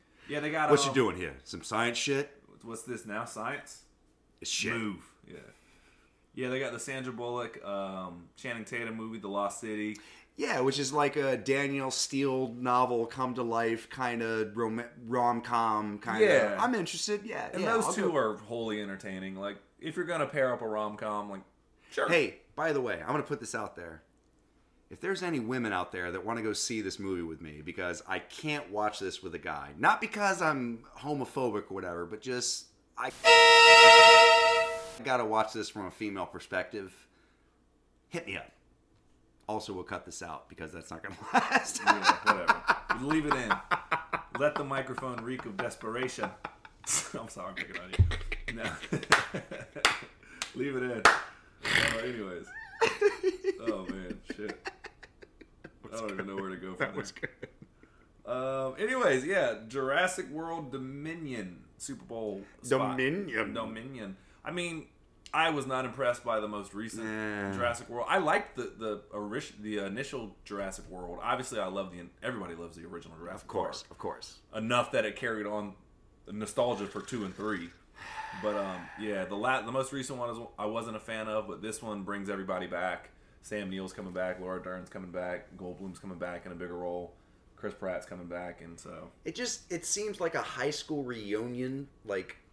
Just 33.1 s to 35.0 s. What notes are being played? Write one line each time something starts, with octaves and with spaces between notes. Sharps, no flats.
A#4 E5